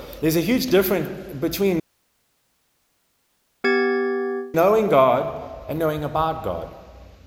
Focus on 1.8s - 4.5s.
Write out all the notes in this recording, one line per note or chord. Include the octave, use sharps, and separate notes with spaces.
B3 G4 G#6 A6